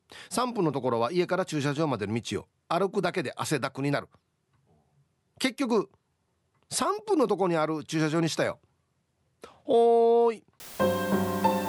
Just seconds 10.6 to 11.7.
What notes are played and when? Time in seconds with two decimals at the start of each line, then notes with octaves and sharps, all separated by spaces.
10.80 G2 F#3 C4 C5
11.12 G2 F#3 C4
11.44 F#3 C4 A5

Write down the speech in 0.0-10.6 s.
3分のところは家から駐車場までの道を歩くだけで汗だくになる。結局 3分のとこにある駐車場にしたよ。ほーい